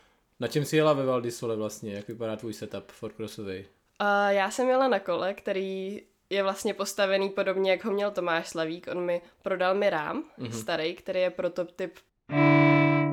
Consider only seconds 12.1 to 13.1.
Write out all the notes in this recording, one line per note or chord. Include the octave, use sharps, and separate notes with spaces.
D3 E4